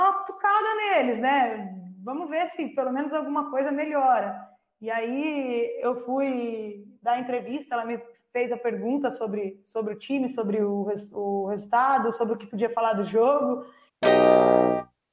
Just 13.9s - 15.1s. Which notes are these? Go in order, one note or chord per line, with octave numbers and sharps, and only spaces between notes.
B1 D#4 G4 D#5